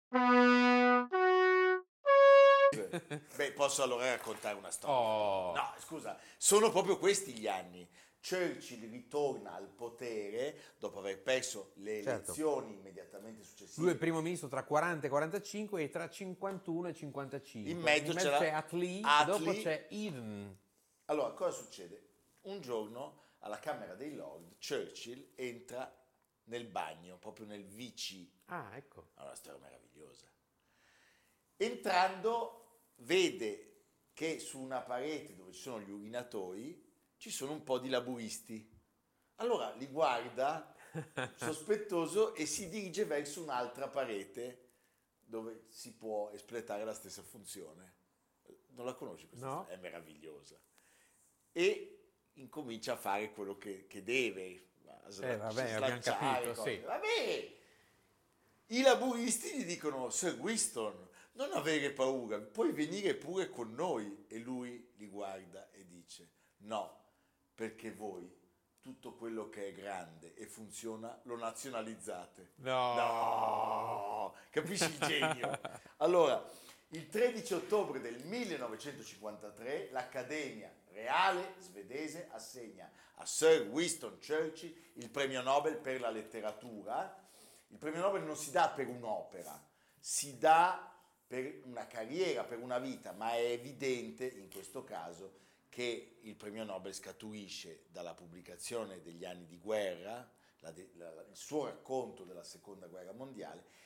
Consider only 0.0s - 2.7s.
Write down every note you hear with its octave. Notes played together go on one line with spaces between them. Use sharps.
B3
F#4
C#5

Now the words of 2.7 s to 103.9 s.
scuse. Beh, posso allora raccontare una storia. Oh. No, scusa, sono proprio questi gli anni. Churchill ritorna al potere dopo aver perso le Certo. elezioni immediatamente successive. Lui è primo ministro tra 40 e 45 e tra 51 e 55. In mezzo c'era c'è Attlee, Attlee. dopo c'è Eden. Allora, cosa succede? Un giorno alla Camera dei Lord Churchill entra nel bagno, proprio nel VC. Ah, ecco. È una storia meravigliosa. Entrando vede che su una parete dove ci sono gli urinatori ci sono un po' di laburisti. Allora li guarda sospettoso e si dirige verso un'altra parete dove si può espletare la stessa funzione. Non la conosci questa No. È meravigliosa. E incomincia a fare quello che, che deve. Eh, vabbè, abbiamo capito, cose. sì. Vabbè, i laburisti gli dicono, Sir Winston, non avere paura, puoi venire pure con noi. E lui li guarda e dice, no, perché voi tutto quello che è grande e funziona lo nazionalizzate. No. No, capisci il genio? Allora, il 13 ottobre del 1953 l'Accademia Reale svedese assegna a Sir Winston Churchill il premio Nobel per la letteratura. Il premio Nobel non si dà per un'opera, si dà per una carriera, per una vita, ma è evidente in questo caso che il premio Nobel scaturisce dalla pubblicazione degli anni di guerra, la de- la- il suo racconto della seconda guerra mondiale